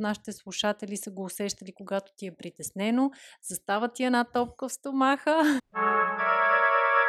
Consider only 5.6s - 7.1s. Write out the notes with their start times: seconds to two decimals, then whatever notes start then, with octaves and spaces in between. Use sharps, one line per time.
5.75 F#3 G#3 A4 C#5
6.18 A#4 C#5 D5 E5 D6 G#6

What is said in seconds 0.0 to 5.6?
нашите слушатели са го усещали, когато ти е притеснено. Застава ти една топка в стомаха,